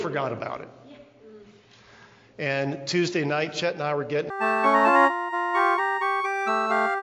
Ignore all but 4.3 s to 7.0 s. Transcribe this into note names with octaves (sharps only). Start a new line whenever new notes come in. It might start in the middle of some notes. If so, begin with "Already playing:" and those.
Already playing: G4
A3 A5
C#4 C#6
A#5
F4 A5
A#5
F4
F4
G4 C#6
G4 A#5
G4 C#6
G4 D6
A3 E6
G4 F5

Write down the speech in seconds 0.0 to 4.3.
forgot about it. And Tuesday night, Chet and I were getting